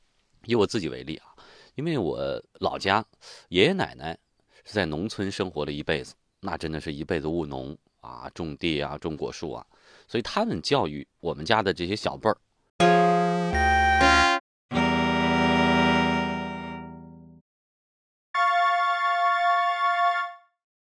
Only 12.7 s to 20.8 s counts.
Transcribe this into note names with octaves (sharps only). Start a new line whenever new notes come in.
F3 F4 G#4 C#5
D2 G5 A#6
C#4 F4
E2 G3 A#4
F5 C#6 A6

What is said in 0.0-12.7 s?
以我自己为例啊，因为我老家爷爷奶奶是在农村生活了一辈子，那真的是一辈子务农啊，种地啊，种果树啊，所以他们教育我们家的这些小辈儿，